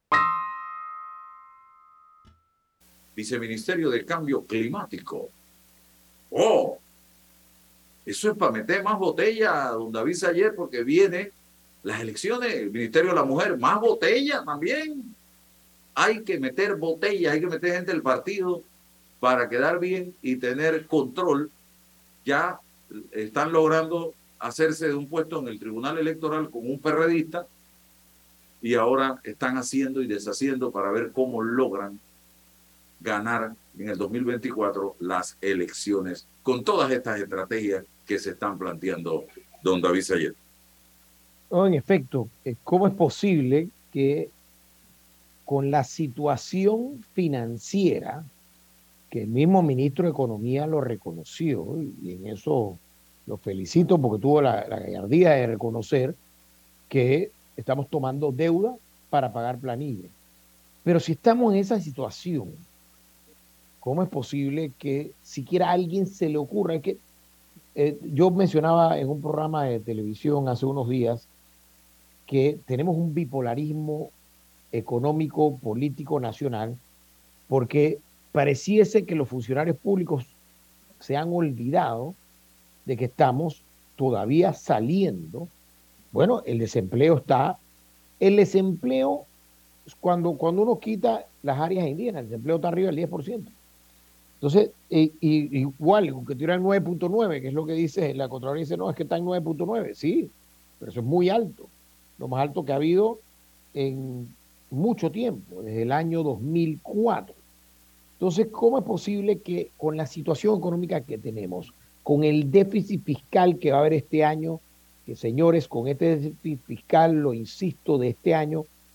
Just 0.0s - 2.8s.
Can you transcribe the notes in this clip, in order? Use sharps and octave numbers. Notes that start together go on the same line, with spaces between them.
C6 D#6 E6 A#6